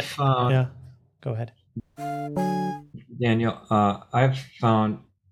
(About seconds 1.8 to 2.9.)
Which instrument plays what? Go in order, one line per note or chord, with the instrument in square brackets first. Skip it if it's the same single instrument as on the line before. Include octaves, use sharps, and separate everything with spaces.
[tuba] D3 [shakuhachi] F5
[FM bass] F#3 [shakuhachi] G#5